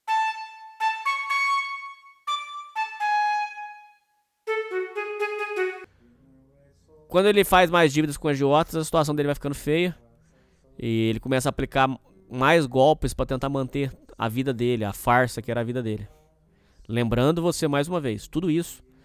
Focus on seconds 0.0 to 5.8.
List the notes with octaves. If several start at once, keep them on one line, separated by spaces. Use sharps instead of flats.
A5
A5
C#6
C#6
D6
A5
G#5
A4
F#4
G#4
G#4
G#4
F#4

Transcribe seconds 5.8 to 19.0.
Quando ele faz mais dívidas com agiotas, a situação dele vai ficando feia e ele começa a aplicar mais golpes para tentar manter a vida dele, a farsa que era a vida dele. Lembrando você mais uma vez, tudo isso